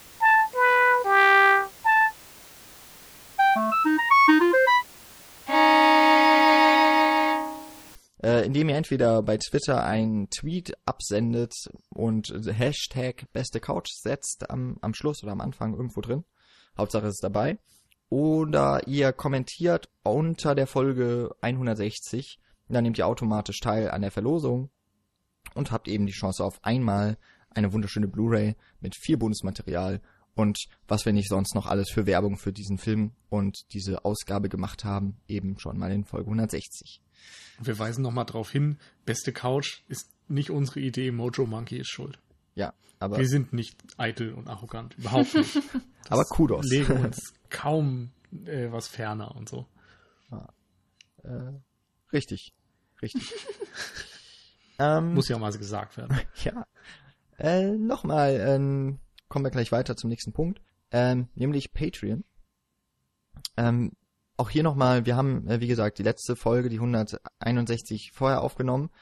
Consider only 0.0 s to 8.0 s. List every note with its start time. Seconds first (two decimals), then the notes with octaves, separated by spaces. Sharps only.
0.21 A5
0.55 B4
1.04 G4
1.85 A5
3.39 G5
3.56 A3
3.72 E6
3.85 D#4
3.98 A#5
4.10 C#6
4.28 D#4
4.40 F4
4.53 C5
4.67 B5
5.49 C#4 D#4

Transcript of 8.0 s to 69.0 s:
äh, indem ihr entweder bei Twitter einen Tweet absendet und Hashtag beste Couch setzt am, am Schluss oder am Anfang irgendwo drin. Hauptsache es ist dabei oder ihr kommentiert unter der Folge 160. Dann nehmt ihr automatisch teil an der Verlosung und habt eben die Chance auf einmal eine wunderschöne Blu-ray mit viel Bonusmaterial und was wir nicht sonst noch alles für Werbung für diesen Film und diese Ausgabe gemacht haben, eben schon mal in Folge 160. Wir weisen nochmal darauf hin, beste Couch ist nicht unsere Idee, Mojo Monkey ist schuld. Ja, aber. Wir sind nicht eitel und arrogant. Überhaupt nicht. aber Kudos. legen uns kaum äh, was ferner und so. Ah. Äh, richtig. Richtig. ähm, Muss ja mal gesagt werden. Ja. Äh, Nochmal, ähm, kommen wir gleich weiter zum nächsten Punkt. Ähm, nämlich Patreon. Ähm, auch hier nochmal, wir haben, äh, wie gesagt, die letzte Folge, die 161 vorher aufgenommen.